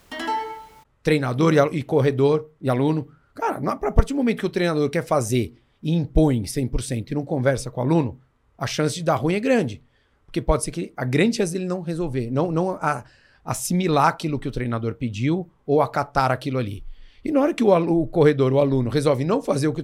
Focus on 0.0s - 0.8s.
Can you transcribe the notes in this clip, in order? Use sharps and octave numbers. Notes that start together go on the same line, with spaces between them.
D#4
E4
A4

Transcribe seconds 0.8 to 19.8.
treinador e, e corredor e aluno. Cara, na- a partir do momento que o treinador quer fazer e impõe 100% e não conversa com o aluno, a chance de dar ruim é grande. Porque pode ser que a grande chance dele não resolver, não, não a- assimilar aquilo que o treinador pediu ou acatar aquilo ali. E na hora que o, o corredor, o aluno, resolve não fazer o que o